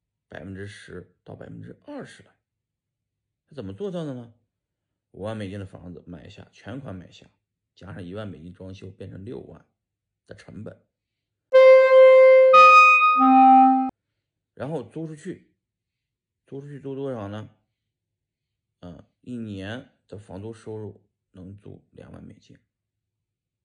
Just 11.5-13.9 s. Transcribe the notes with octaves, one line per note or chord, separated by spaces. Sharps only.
C5
C5
D#6
C4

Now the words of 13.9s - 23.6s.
然后租出去，租出去租多少呢？嗯，一年的房租收入能租两万美金，